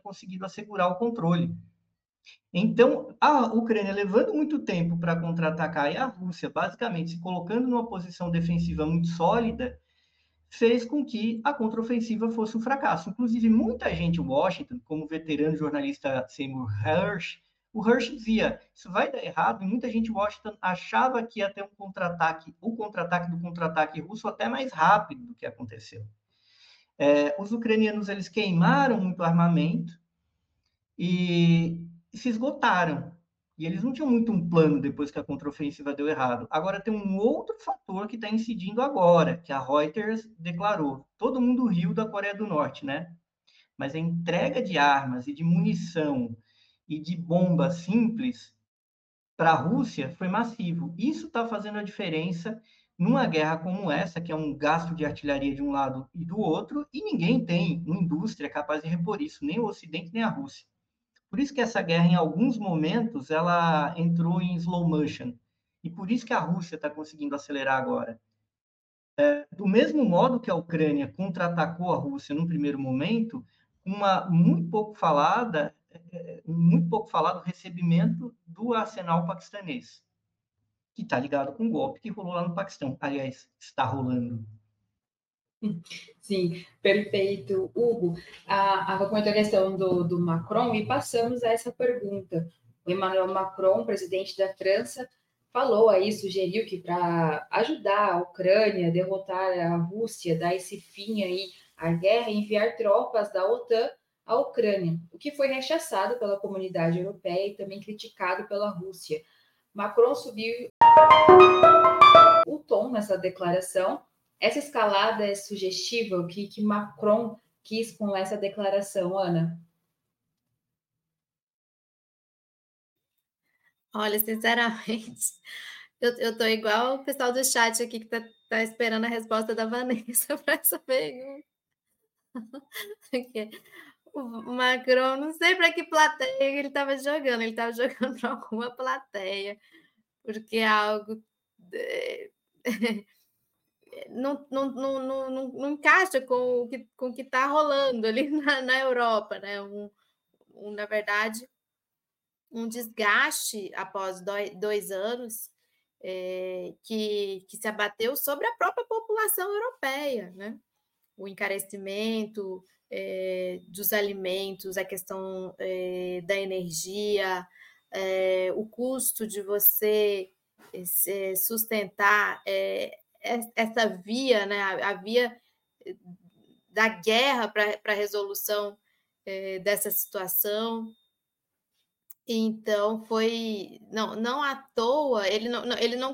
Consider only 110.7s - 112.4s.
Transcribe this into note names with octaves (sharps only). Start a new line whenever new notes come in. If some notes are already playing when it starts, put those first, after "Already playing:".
A#5
D#5
C6
F#4
D#6
E5
C6
D6
E5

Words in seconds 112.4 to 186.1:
o tom nessa declaração essa escalada é sugestiva? O que, que Macron quis com essa declaração, Ana? Olha, sinceramente, eu, tô igual o pessoal do chat aqui que tá, tá esperando a resposta da Vanessa para essa pergunta. o Macron, não sei para que plateia ele estava jogando, ele estava jogando para alguma plateia, porque é algo. De não, não, não, não, não encaixa com o que com que está rolando ali na, na Europa, né? Um, um, na verdade, um desgaste após dois, dois anos é, que, que se abateu sobre a própria população europeia, né? O encarecimento é, dos alimentos, a questão é, da energia, é, o custo de você é, sustentar é, essa via, né, a, via da guerra para a resolução é, dessa situação. Então foi não, não à toa, ele não, ele não